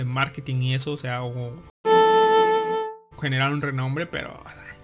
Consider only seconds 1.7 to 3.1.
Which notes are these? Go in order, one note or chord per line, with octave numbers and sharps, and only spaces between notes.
A4